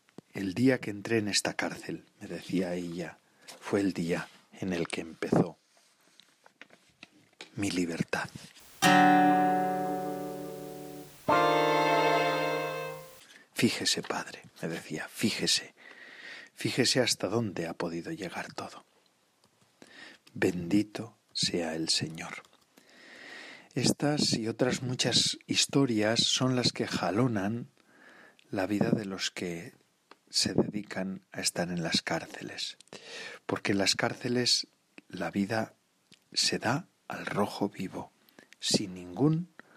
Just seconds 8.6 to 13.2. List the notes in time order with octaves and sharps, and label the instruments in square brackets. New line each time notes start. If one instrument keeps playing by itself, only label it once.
[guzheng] D3 F#3 G4
[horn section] D#3 [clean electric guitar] D4 F4 [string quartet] A4 A#4 F5 [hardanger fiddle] C5